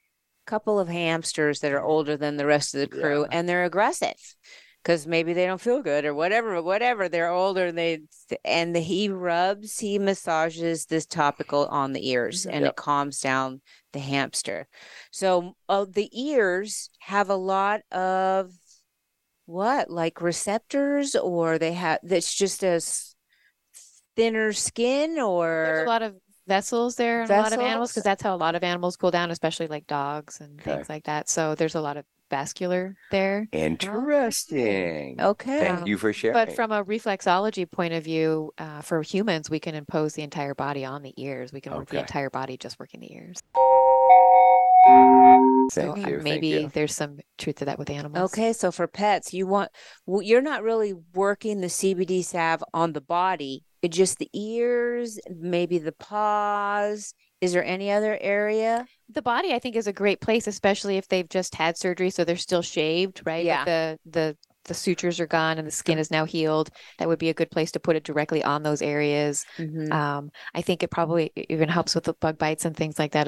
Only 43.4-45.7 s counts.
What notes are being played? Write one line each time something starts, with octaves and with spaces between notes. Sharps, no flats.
C5 G5 A#5
F#5
C4 G4 A#5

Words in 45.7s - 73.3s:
So Thank uh, you, thank maybe you. there's some truth to that with animals. Okay, so for pets, you want well, you're not really working the CBD salve on the body. it just the ears, maybe the paws. Is there any other area? The body, I think, is a great place, especially if they've just had surgery, so they're still shaved, right? But Yeah. the the the sutures are gone and the skin is now healed. That would be a good place to put it directly on those areas. Mhm. Um, I think it probably even helps with the bug bites and things like that